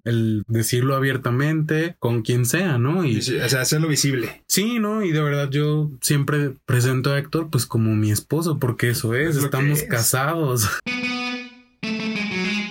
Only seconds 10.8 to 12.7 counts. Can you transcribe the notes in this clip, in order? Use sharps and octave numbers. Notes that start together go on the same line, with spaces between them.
B3
B3
A3
A3
G#3
F#3
G#3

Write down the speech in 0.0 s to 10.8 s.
El decirlo abiertamente con quien sea, ¿no? Y sí, o sea, hacerlo visible. Sí, no, y de verdad yo siempre presento a Héctor pues como mi esposo, porque eso es, estamos casados.